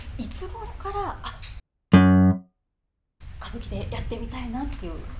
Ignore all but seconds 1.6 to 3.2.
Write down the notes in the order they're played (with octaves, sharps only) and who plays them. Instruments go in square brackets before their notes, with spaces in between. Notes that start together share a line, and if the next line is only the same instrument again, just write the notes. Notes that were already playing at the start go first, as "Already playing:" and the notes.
[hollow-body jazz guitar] F#2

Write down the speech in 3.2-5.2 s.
歌舞伎でやってみたいなっていう